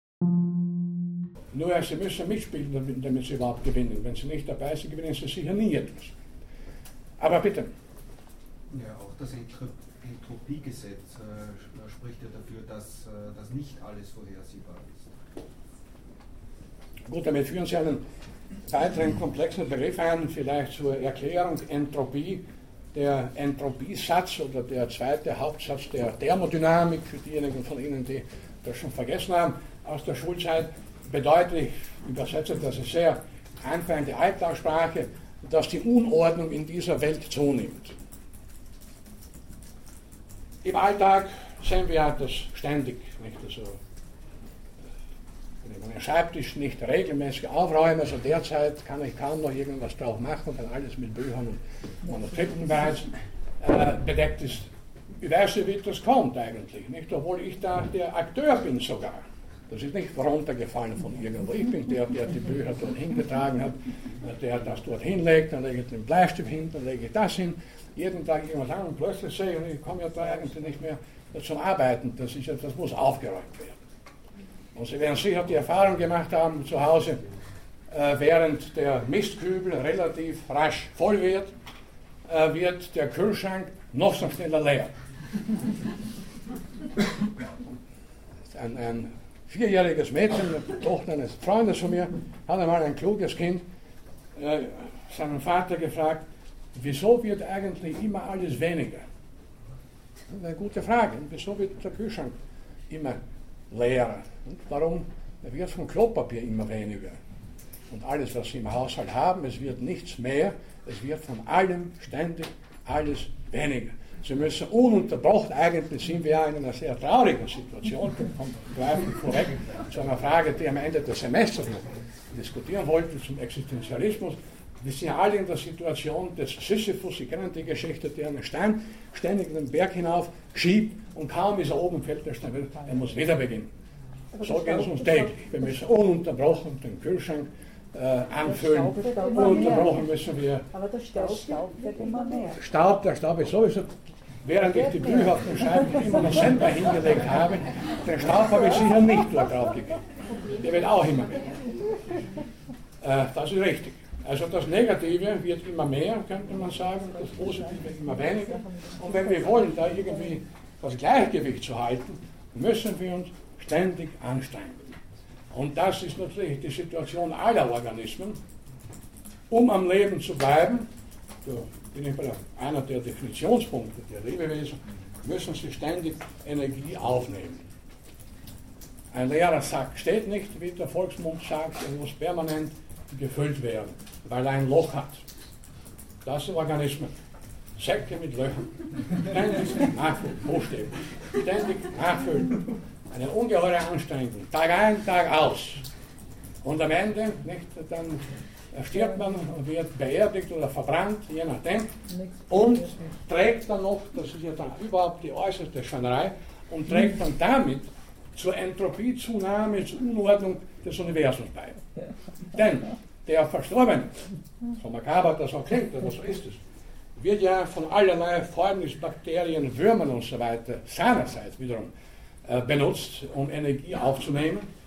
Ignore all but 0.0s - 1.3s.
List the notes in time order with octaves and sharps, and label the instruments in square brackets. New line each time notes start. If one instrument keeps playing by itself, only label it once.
[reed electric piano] F3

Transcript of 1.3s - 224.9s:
nur Sie müssen mitspielen, damit, damit Sie überhaupt gewinnen. Wenn Sie nicht dabei sind, gewinnen Sie sicher nie etwas. Aber bitte. Ja, auch das Entropiegesetz äh, spricht ja dafür, dass, äh, dass nicht alles vorhersehbar ist. Gut, damit führen Sie einen weiteren komplexen Begriff ein, vielleicht zur Erklärung Entropie. Der Entropiesatz oder der zweite Hauptsatz der Thermodynamik, für diejenigen von Ihnen, die das schon vergessen haben, aus der Schulzeit, bedeutet, ich übersetze das sehr einfach in die Alltagssprache, dass die Unordnung in dieser Welt zunimmt. Im Alltag sehen wir das ständig, nicht? Also, wenn ich meinen Schreibtisch nicht regelmäßig aufräume, also derzeit kann ich kaum noch irgendwas drauf machen, weil alles mit Büchern und Manuskripten bereits äh, bedeckt ist. Ich weiß nicht, wie das kommt eigentlich, nicht? Obwohl ich da der Akteur bin sogar. Das ist nicht runtergefallen von irgendwo. Ich bin der, der die Bücher dort hingetragen hat, der das dort hinlegt, dann lege ich den Bleistift hin, dann lege ich das hin jeden Tag irgendwas an und plötzlich sehe ich, ich komme ja da eigentlich nicht mehr zum Arbeiten. Das, ist, das muss aufgeräumt werden. Und Sie werden sicher die Erfahrung gemacht haben zu Hause, äh, während der Mistkübel relativ rasch voll wird, äh, wird der Kühlschrank noch so schneller leer. ein, ein vierjähriges Mädchen, Tochter eines Freundes von mir, hat einmal ein kluges Kind äh, seinen Vater gefragt, Wieso wird eigentlich immer alles weniger? Das ist eine gute Frage. Wieso wird der Kühlschrank immer leerer? Und warum wird vom Klopapier immer weniger? Und alles, was Sie im Haushalt haben, es wird nichts mehr, es wird von allem ständig alles weniger. Sie müssen ununterbrochen, eigentlich sind wir ja in einer sehr traurigen Situation, vorweg zu einer Frage, die am Ende des Semesters noch diskutieren wollte, zum Existenzialismus. Wir sind ja alle in der Situation des Sisyphus, Sie kennen die Geschichte, der einen Stein ständig den Berg hinauf schiebt und kaum ist er oben, fällt der Stein wieder, er muss wieder beginnen. So geht es uns täglich. Wir müssen ununterbrochen den Kühlschrank äh, anfüllen. Ununterbrochen müssen wir. Aber der Staub, Staub wird immer mehr. Staub, der Staub ist sowieso während ich die Bücher auf den Scheiben immer noch selber hingelegt habe, den Staub habe ich sicher nicht dort draufgegeben. Der wird auch immer mehr. Äh, das ist richtig. Also das Negative wird immer mehr, könnte man sagen, das Positive immer weniger. Und wenn wir wollen, da irgendwie das Gleichgewicht zu halten, müssen wir uns ständig anstrengen. Und das ist natürlich die Situation aller Organismen. Um am Leben zu bleiben, da bin ich bei einer der Definitionspunkte der Lebewesen, müssen sie ständig Energie aufnehmen. Ein leerer Sack steht nicht, wie der Volksmund sagt, er muss permanent gefüllt werden, weil er ein Loch hat. Das sind Organismen. Säcke mit Löchern. Ständig nachfüllen, Buchstaben. Ständig nachfüllen. Eine ungeheure Anstrengung. Tag ein, Tag aus. Und am Ende, nicht, dann stirbt man und wird beerdigt oder verbrannt, je nachdem. Und trägt dann noch, das ist ja dann überhaupt die äußerste Schweinerei, und trägt dann damit zur Entropiezunahme, zur Unordnung des Universums bei. Denn der Verstorbene, so makaber das auch klingt, aber so ist es, wird ja von allerlei Fäulnisbakterien, Würmern und so weiter seinerseits wiederum äh, benutzt, um Energie aufzunehmen,